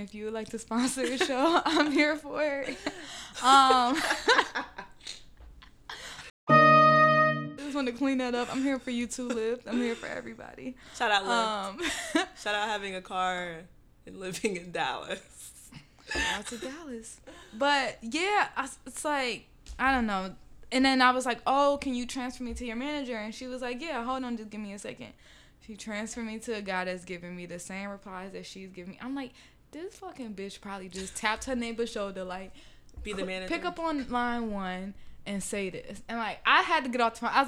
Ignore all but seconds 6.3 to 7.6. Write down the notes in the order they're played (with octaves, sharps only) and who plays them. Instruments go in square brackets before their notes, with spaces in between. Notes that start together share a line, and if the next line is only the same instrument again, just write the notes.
[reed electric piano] D3 A#3 D4 [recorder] D#5 [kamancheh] D#6